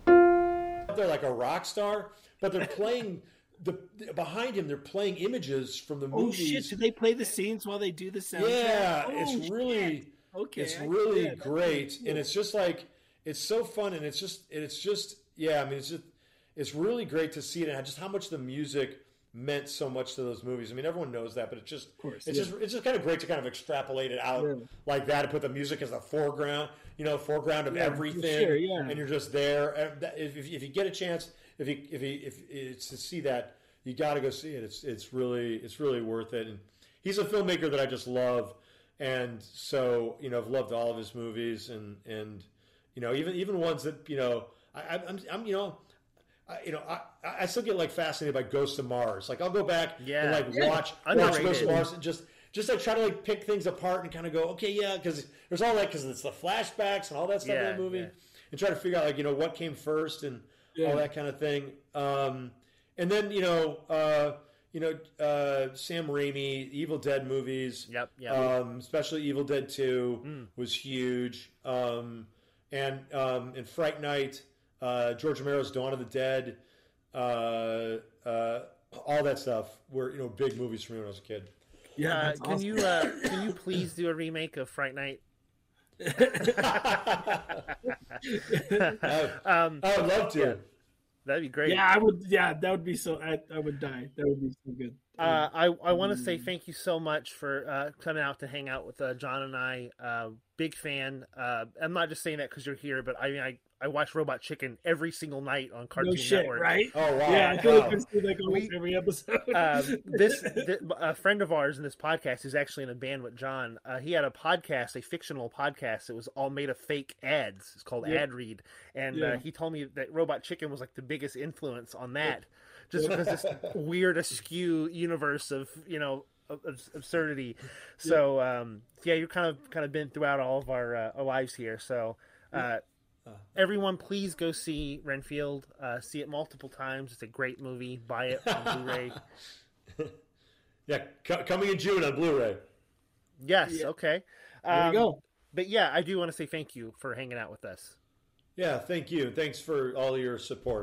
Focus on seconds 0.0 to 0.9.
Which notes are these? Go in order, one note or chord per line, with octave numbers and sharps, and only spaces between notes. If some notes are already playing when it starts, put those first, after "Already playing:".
F4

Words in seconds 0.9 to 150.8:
up there like a rock star, but they're playing the behind him. They're playing images from the Oh movies. shit! Do they play the scenes while they do the soundtrack? Yeah, Oh, it's shit. really Okay, it's I- really great, cool. and it's just like it's so fun, and it's just and it's just yeah. I mean, it's just it's really great to see it, and just how much the music meant so much to those movies. I mean, everyone knows that, but it's just course, it's yeah. just it's just kind of great to kind of extrapolate it out Yeah. like that and put the music as the foreground, you know, foreground of Yeah, everything, sure, yeah. and you're just there. If, if, if you get a chance, if you if you, if it's to see that, you got to go see it. It's it's really it's really worth it. And he's a filmmaker that I just love, and so you know I've loved all of his movies, and and you know even even ones that you know I- I'm I'm you know. I, you know, I, I still get like fascinated by Ghosts of Mars. Like I'll go back Yeah. and like Yeah. watch watch Underrated. Ghosts of Mars and just just like try to like pick things apart and kind of go, okay, yeah, because there's all that because it's the flashbacks and all that stuff Yeah, in the movie, yeah. and try to figure out like you know what came first and Yeah. all that kind of thing. Um, and then you know, uh, you know, uh, Sam Raimi, Evil Dead movies. Yep, yep. Um, especially Evil Dead Two was huge. Um, and um, and Fright Night, uh, George Romero's Dawn of the Dead, uh, uh, all that stuff were you know big movies for me when I was a kid. Yeah, Uh, that's can awesome. you uh, can you please do a remake of Fright Night? I, I would love to. yeah. That'd be great. Yeah, I would. Yeah, that would be so. I, I would die. That would be so good. Uh, I I want to say thank you so much for uh, coming out to hang out with uh, Jon and I. Uh, big fan. Uh, I'm not just saying that because you're here, but I mean I, I watch Robot Chicken every single night on Cartoon no shit, Network. right? Oh wow! Yeah, I feel wow. like I've like almost We- every episode. um, this th- a friend of ours in this podcast is actually in a band with Jon. Uh, he had a podcast, a fictional podcast It was all made of fake ads. It's called Yeah. Ad Read, and Yeah. uh, he told me that Robot Chicken was like the biggest influence on that, just because this weird askew universe of you know of, of absurdity. So um, yeah, you've kind of kind of been throughout all of our, uh, our lives here. So. Uh, Everyone, please go see Renfield. Uh, see it multiple times. It's a great movie. Buy it on Blu-ray. Yeah, co- coming in June on Blu-ray. Yes. Yeah. Okay. there Um, you go. But yeah, I do want to say thank you for hanging out with us. Yeah, thank you. Thanks for all your support.